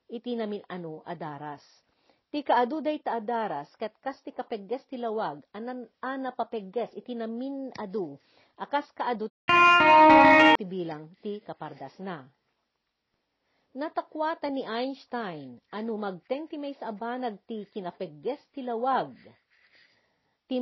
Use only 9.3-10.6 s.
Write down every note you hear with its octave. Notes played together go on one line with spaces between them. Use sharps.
F4
D#4
C#4
D#4
A#4